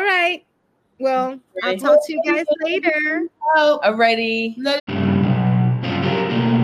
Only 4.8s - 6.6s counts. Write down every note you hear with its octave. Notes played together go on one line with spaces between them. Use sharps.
G2 C#3 G3
B2 F#3
G2 C#3 C4 F4
F#3 G4 A#4
B2 A3 A#3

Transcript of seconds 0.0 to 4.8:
right. Well, I'll talk to you guys later. Oh, Alrighty. let